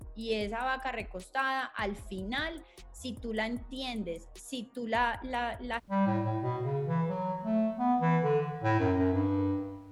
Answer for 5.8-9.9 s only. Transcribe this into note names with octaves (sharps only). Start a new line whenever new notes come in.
G3
A2
A2
B2
C#3
E3
F#3
A3
B3
E3
D3
A2
F#2
F#2
G2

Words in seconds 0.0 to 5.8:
Y esa vaca recostada, al final, si tú la entiendes, si tú la, la, la,